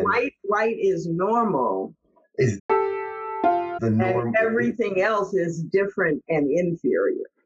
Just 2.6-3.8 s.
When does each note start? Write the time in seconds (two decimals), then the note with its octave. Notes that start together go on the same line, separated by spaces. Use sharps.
2.69 G4 A4
3.44 F4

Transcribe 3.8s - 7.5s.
the norm. And everything else is different and inferior.